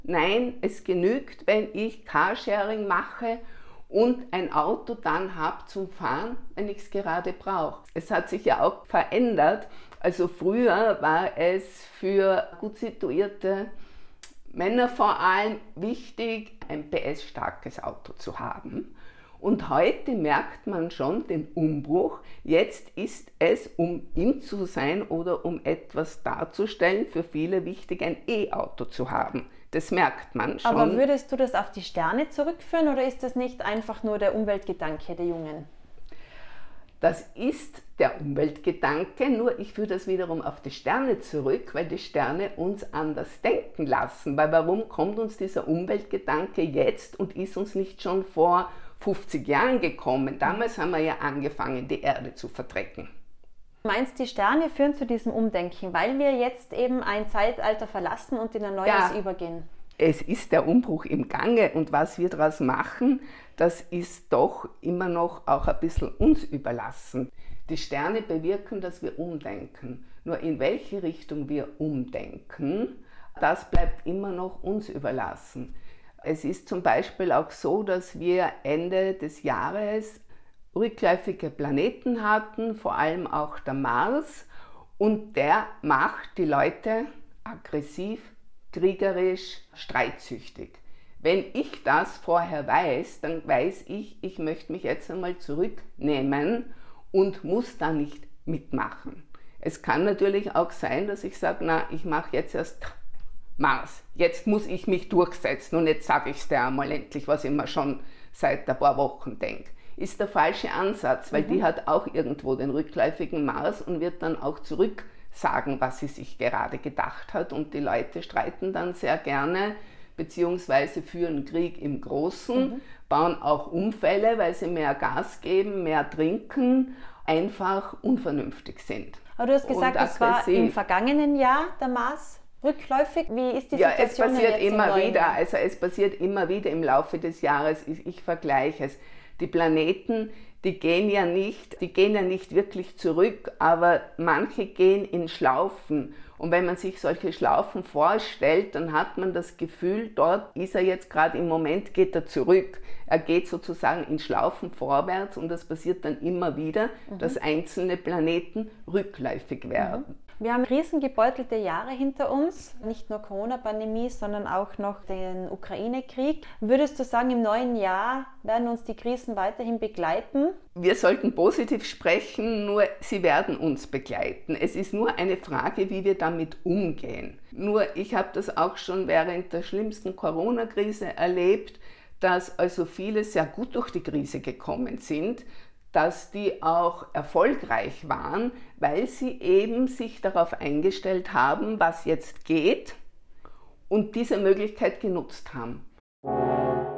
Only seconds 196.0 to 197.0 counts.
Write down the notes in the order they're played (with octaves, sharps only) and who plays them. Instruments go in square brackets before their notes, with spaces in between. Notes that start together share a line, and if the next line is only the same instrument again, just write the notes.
[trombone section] D2 C3 F#4 G#4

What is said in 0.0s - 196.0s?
Nein, es genügt, wenn ich Carsharing mache und ein Auto dann habe zum Fahren, wenn ich es gerade brauche. Es hat sich ja auch verändert. Also früher war es für gut situierte Männer vor allem wichtig, ein PS-starkes Auto zu haben. Und heute merkt man schon den Umbruch. Jetzt ist es, um ihm zu sein oder um etwas darzustellen, für viele wichtig, ein E-Auto zu haben. Das merkt man schon. Aber würdest du das auf die Sterne zurückführen oder ist das nicht einfach nur der Umweltgedanke der Jungen? Das ist der Umweltgedanke, nur ich führe das wiederum auf die Sterne zurück, weil die Sterne uns anders denken lassen. Weil warum kommt uns dieser Umweltgedanke jetzt und ist uns nicht schon vor 50 Jahren gekommen? Damals haben wir ja angefangen, die Erde zu verdrecken. Meinst die Sterne führen zu diesem Umdenken, weil wir jetzt eben ein Zeitalter verlassen und in ein neues ja, übergehen? Es ist der Umbruch im Gange und was wir daraus machen, das ist doch immer noch auch ein bisschen uns überlassen. Die Sterne bewirken, dass wir umdenken. Nur in welche Richtung wir umdenken, das bleibt immer noch uns überlassen. Es ist zum Beispiel auch so, dass wir Ende des Jahres rückläufige Planeten hatten, vor allem auch der Mars, und der macht die Leute aggressiv, kriegerisch, streitsüchtig. Wenn ich das vorher weiß, dann weiß ich, ich möchte mich jetzt einmal zurücknehmen und muss da nicht mitmachen. Es kann natürlich auch sein, dass ich sage, na, ich mache jetzt erst Mars. Jetzt muss ich mich durchsetzen und jetzt sage ich es dir einmal endlich, was ich mir schon seit ein paar Wochen denke ist der falsche Ansatz, weil mhm. die hat auch irgendwo den rückläufigen Mars und wird dann auch zurück sagen, was sie sich gerade gedacht hat. Und die Leute streiten dann sehr gerne, beziehungsweise führen Krieg im Großen, mhm. bauen auch Unfälle, weil sie mehr Gas geben, mehr trinken, einfach unvernünftig sind. Aber du hast gesagt, es war im vergangenen Jahr der Mars rückläufig? Wie ist die ja, Situation? Ja, es passiert immer wieder. Also es passiert immer wieder im Laufe des Jahres. Ich, ich vergleiche es die Planeten, die gehen ja nicht, die gehen ja nicht wirklich zurück, aber manche gehen in Schlaufen. Und wenn man sich solche Schlaufen vorstellt, dann hat man das Gefühl, dort ist er jetzt gerade im Moment, geht er zurück. Er geht sozusagen in Schlaufen vorwärts und das passiert dann immer wieder, mhm. dass einzelne Planeten rückläufig werden. Mhm. Wir haben riesengebeutelte Jahre hinter uns, nicht nur Corona-Pandemie, sondern auch noch den Ukraine-Krieg. Würdest du sagen, im neuen Jahr werden uns die Krisen weiterhin begleiten? Wir sollten positiv sprechen, nur sie werden uns begleiten. Es ist nur eine Frage, wie wir damit umgehen. Nur ich habe das auch schon während der schlimmsten Corona-Krise erlebt, dass also viele sehr gut durch die Krise gekommen sind, dass die auch erfolgreich waren, weil sie eben sich darauf eingestellt haben, was jetzt geht und diese Möglichkeit genutzt haben.